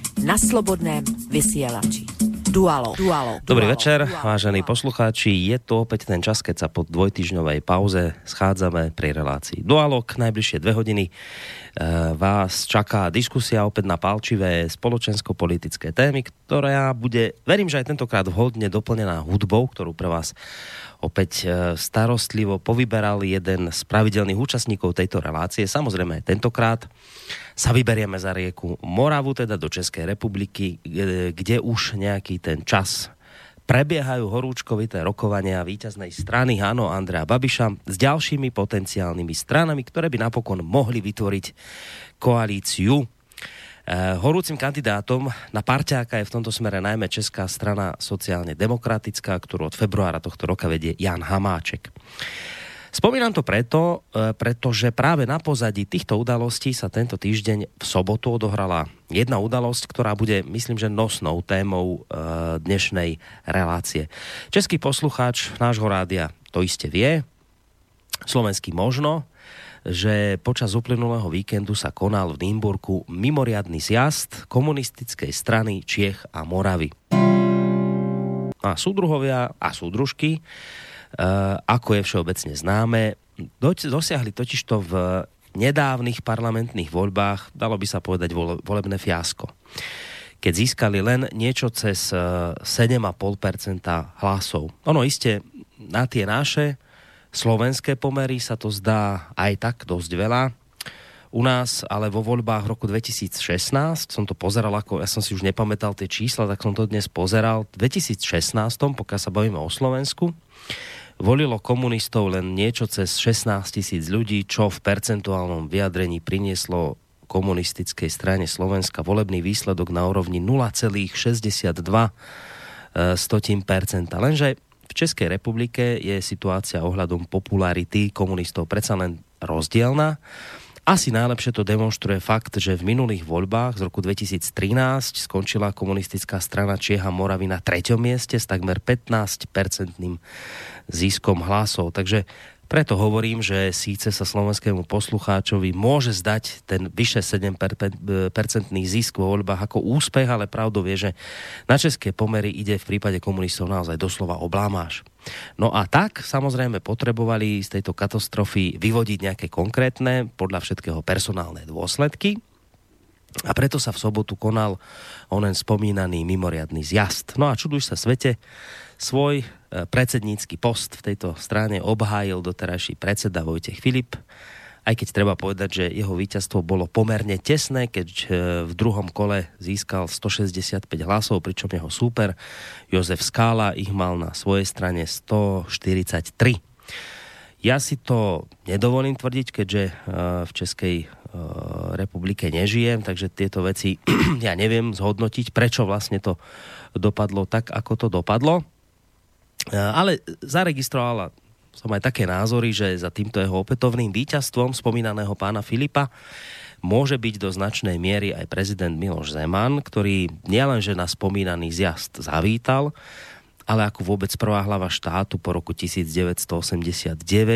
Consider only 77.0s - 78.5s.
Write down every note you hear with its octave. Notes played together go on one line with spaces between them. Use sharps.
C3 G3 C#4 F4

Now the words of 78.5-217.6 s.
A súdruhovia a súdružky, e, ako je všeobecne známe, dosiahli totižto v nedávnych parlamentných voľbách, dalo by sa povedať, volebné fiasko. Keď získali len niečo cez 7,5% e, hlasov. Ono iste na tie naše slovenské pomery sa to zdá aj tak dosť veľa, u nás, ale vo voľbách roku 2016, som to pozeral, ako ja som si už nepamätal tie čísla, tak som to dnes pozeral. V 2016, pokiaľ sa bavíme o Slovensku, volilo komunistov len niečo cez 16 tisíc ľudí, čo v percentuálnom vyjadrení prinieslo komunistickej strane Slovenska volebný výsledok na úrovni 0,62% Lenže v Českej republike je situácia ohľadom popularity komunistov predsa len rozdielna. Asi najlepšie to demonstruje fakt, že v minulých voľbách z roku 2013 skončila komunistická strana Čieha Moravy na treťom mieste s takmer 15-percentným ziskom hlasov. Takže preto hovorím, že síce sa slovenskému poslucháčovi môže zdať ten vyše 7-percentný zisk vo voľbách ako úspech, ale pravdou je, že na české pomery ide v prípade komunistov naozaj doslova oblámáš. No a tak samozrejme potrebovali z tejto katastrofy vyvodiť nejaké konkrétne, podľa všetkého personálne dôsledky. A preto sa v sobotu konal onen spomínaný mimoriadný zjazd. No a čuduj sa svete, svoj predsednícky post v tejto strane obhájil doterajší predseda Vojtech Filip, aj keď treba povedať, že jeho víťazstvo bolo pomerne tesné, keď eh, v druhom kole získal 165 hlasov, pričom jeho súper Jozef Skála ich mal na svojej strane 143. Ja si to nedovolím tvrdiť, keďže eh, v Českej republike nežijem, takže tieto veci ja neviem zhodnotiť, prečo vlastne to dopadlo tak, ako to dopadlo. Eh, ale zaregistrovala som aj také názory, že za týmto jeho opätovným víťazstvom spomínaného pána Filipa môže byť do značnej miery aj prezident Miloš Zeman, ktorý nielenže na spomínaný zjazd zavítal, ale ako vôbec prvá hlava štátu po roku 1989